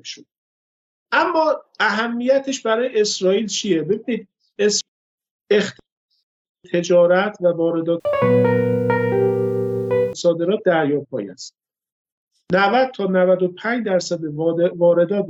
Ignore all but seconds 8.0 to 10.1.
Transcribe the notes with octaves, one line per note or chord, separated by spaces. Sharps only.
D5
C#5
A#2 F#3 B3 B4
A#4
A#4
G4
B4